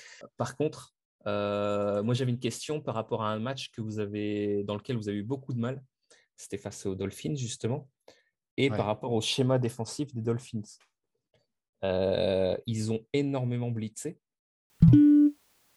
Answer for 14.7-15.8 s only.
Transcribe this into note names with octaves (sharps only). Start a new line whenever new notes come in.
E3
B2
D4